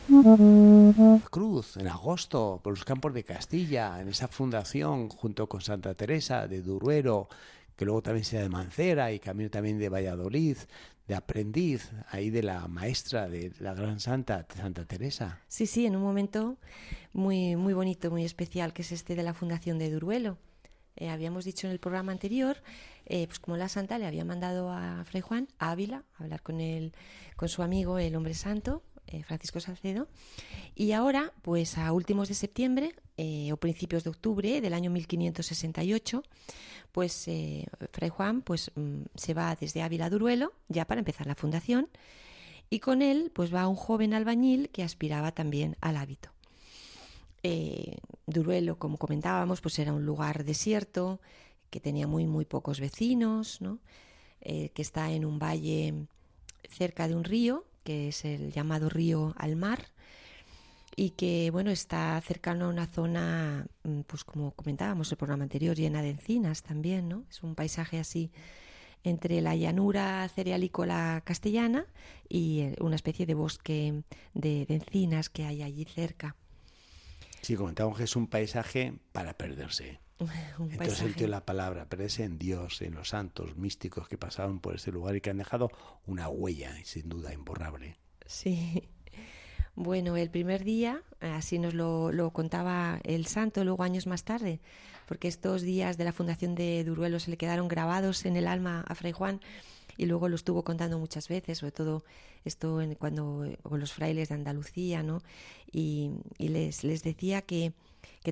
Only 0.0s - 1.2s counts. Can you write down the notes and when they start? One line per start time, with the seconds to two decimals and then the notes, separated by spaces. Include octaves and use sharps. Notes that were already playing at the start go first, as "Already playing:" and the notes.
0.09 C#4
0.24 A3
0.38 G#3
0.97 A3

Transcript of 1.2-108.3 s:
Cruz en agosto, por los campos de Castilla, en esa fundación junto con Santa Teresa de Duruero, que luego también sea de Mancera y camino también de Valladolid, de aprendiz ahí de la maestra de la gran santa Santa Teresa. Sí, sí, en un momento muy muy bonito, muy especial, que es este de la fundación de Duruelo. Eh, habíamos dicho en el programa anterior, eh, pues como la santa le había mandado a Fray Juan a Ávila a hablar con él, con su amigo el hombre santo, eh, Francisco Salcedo, y ahora, pues a últimos de septiembre o principios de octubre del año 1568, pues Fray Juan pues mm, se va desde Ávila a Duruelo ya para empezar la fundación y con él pues va un joven albañil que aspiraba también al hábito. Eh, Duruelo, como comentábamos, pues era un lugar desierto, que tenía muy, muy pocos vecinos, ¿no? Eh, que está en un valle cerca de un río, que es el llamado río Almar, y que, bueno, está cercano a una zona, mm, pues como comentábamos el programa anterior, llena de encinas también, ¿no? Es un paisaje así entre la llanura cerealícola castellana y eh, una especie de bosque de encinas que hay allí cerca. Sí, comentábamos que es un paisaje para perderse. Entonces sentido la palabra, perderse en Dios, en los santos místicos que pasaron por ese lugar y que han dejado una huella, sin duda, imborrable. Sí. Bueno, el primer día, así nos lo, lo, contaba el santo luego años más tarde, porque estos días de la fundación de Duruelo se le quedaron grabados en el alma a Fray Juan y luego lo estuvo contando muchas veces, sobre todo esto en, cuando con los frailes de Andalucía, ¿no? Y, les, les decía que, que